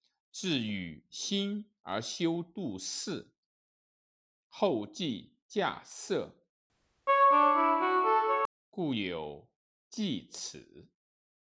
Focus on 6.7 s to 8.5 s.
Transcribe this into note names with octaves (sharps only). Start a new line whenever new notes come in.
C#5
D4
E4
F#4
A4
C#5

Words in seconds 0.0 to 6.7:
至于心而修杜氏，后继稼穑，